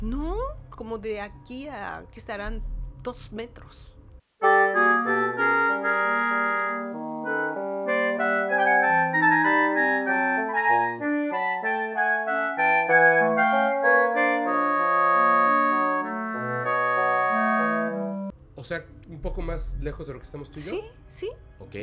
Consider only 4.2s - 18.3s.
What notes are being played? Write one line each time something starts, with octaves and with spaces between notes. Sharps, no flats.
G3 G4 A4
A#3 F#4 G#4
B2 G4 A4
C#4 G#4 A#4
G3
G#4 A#4
A#3
G3
A#3
D#3
C#4 A4 B4
G3
A#3 C5 D5
G3 E5 F#5
C4 G#5
G5
F#5 G#5
E3 G5 A5
D#4 A#5
A5
G#5 A#5
G3 A5 B5
C4 G#5 A#5
F#3 G5 A5
A3
B5
G#5 A#5
A#2
D4
F#3 A5 B5
A3 G5 A5
A3 F#5 G#5
C#4 E5 F#5
E3 G5 A5
E3 F#5 G#5
A3
F5 G5
C#4
A#3 B4 C#5
D4 C5 D5
F3 C#5 D#5
F3
A#3
D4
F#3
A3
B2
B2 C#5 D#5
F#3
A3
E3
G3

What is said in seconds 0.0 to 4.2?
no, como de aquí a, que estarán dos metros.